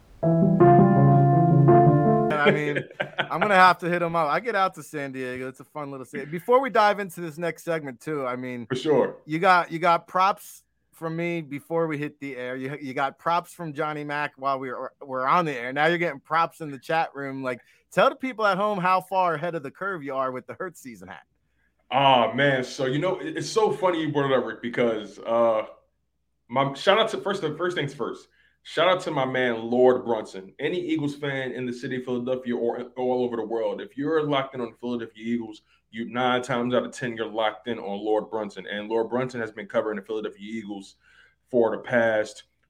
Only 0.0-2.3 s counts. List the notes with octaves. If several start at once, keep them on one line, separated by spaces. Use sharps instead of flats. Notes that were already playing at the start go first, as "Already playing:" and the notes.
E3 E4
G3
C#3 F4
G3
C#3
C#3
E3
C#3
A3 F4
D3
A3